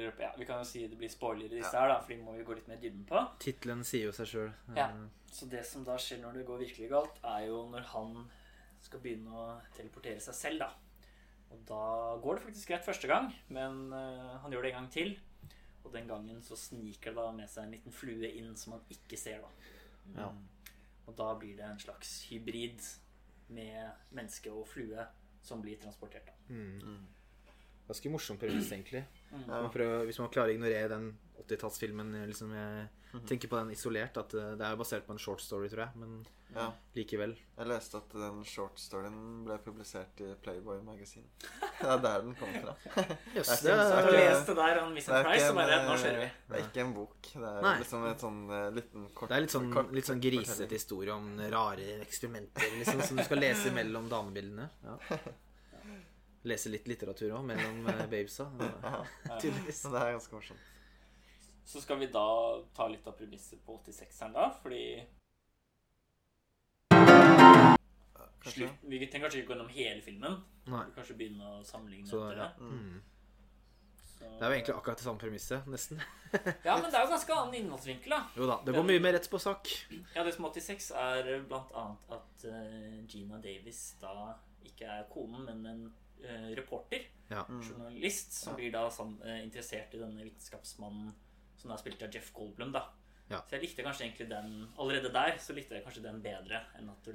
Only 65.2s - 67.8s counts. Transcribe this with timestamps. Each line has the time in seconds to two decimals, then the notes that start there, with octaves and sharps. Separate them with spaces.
66.91 A2 F3 G3
67.07 F#3 C#4 F4 D5 D#5
67.21 D#3 E4
67.38 C4 D#4 F4 A4 A#5 C6
67.54 E2 B2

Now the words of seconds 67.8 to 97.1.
Kanskje. slutt, Vi trenger kanskje ikke gå gjennom hele filmen. Nei. Vi kanskje begynne å sammenligne Så, etter ja. det. Mm. Så- Det er jo egentlig akkurat det samme premisset, nesten. Ja, men det er jo ganske annen innholdsvinkel, da. Jo da, det går mye mer rett på sak. Ja, det som er 86 er blant annet at eh, Gina Davis da ikke er konen, men en uh, reporter. Ja. Journalist som blir da eh, interessert i denne vitenskapsmannen som da er spilt av Jeff Goldblum. da Ja. Så jeg likte kanskje egentlig den Allerede der så likte jeg kanskje den bedre enn at det